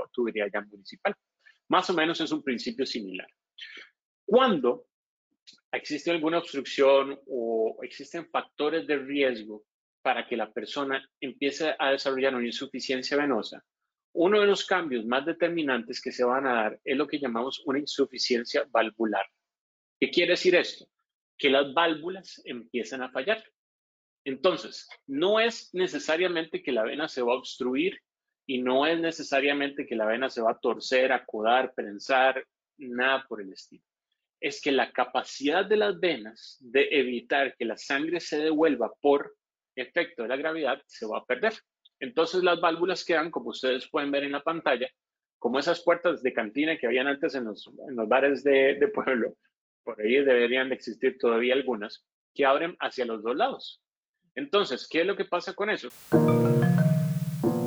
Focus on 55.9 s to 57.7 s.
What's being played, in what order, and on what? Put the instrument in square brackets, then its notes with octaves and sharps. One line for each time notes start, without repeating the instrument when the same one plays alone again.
[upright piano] A#2 F3 A#3 D#4 [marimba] D#3
[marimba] B2
C#3
F3
D#3
[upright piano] A#2 F3 B3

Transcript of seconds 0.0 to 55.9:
tubería ya municipal. Más o menos es un principio similar. Cuando existe alguna obstrucción o existen factores de riesgo para que la persona empiece a desarrollar una insuficiencia venosa, uno de los cambios más determinantes que se van a dar es lo que llamamos una insuficiencia valvular. ¿Qué quiere decir esto? Que las válvulas empiezan a fallar. Entonces, no es necesariamente que la vena se va a obstruir y no es necesariamente que la vena se va a torcer, acodar, prensar, nada por el estilo. Es que la capacidad de las venas de evitar que la sangre se devuelva por efecto de la gravedad se va a perder. Entonces las válvulas quedan, como ustedes pueden ver en la pantalla, como esas puertas de cantina que habían antes en los, bares de, de, pueblo, por ahí deberían de existir todavía algunas, que abren hacia los dos lados. Entonces, ¿qué es lo que pasa con eso?